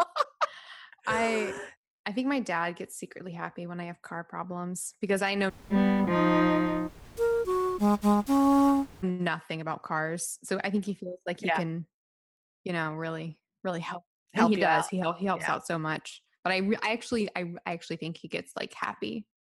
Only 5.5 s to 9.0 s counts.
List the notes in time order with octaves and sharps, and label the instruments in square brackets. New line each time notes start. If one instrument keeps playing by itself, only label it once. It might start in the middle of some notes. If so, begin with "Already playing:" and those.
[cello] G3 B3
F3 D#4
[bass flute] A#4
F#4
G#3
G#3
C#4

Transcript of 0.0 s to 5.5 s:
I I think my dad gets secretly happy when I have car problems because I know